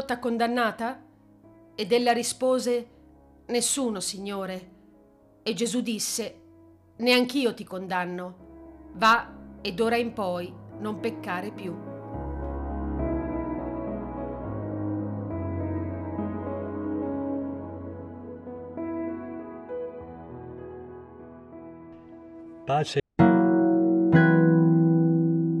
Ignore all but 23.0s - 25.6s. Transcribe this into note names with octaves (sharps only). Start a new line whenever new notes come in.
F#3 A#3 E4
E3 C4 B4 G#6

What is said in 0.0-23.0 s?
t'ha condannata? Ed ella rispose, Nessuno, Signore. E Gesù disse, Neanch'io ti condanno. Va ed ora in poi non peccare più. Pace